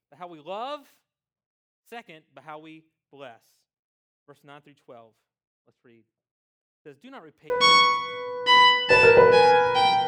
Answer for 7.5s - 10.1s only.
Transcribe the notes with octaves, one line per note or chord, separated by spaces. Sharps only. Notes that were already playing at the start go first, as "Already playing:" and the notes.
Already playing: B4
C#6
B5
B4 A5
A#4
B4
G#5
G5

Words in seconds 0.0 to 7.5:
by how we love, second, by how we bless. Verse 9 through 12. Let's read. It says, Do not repay